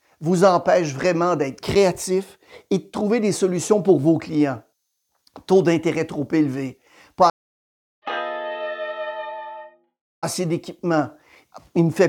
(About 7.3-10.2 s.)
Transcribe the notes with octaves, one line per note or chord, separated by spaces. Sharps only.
F3 B3 G#4 A4 D#5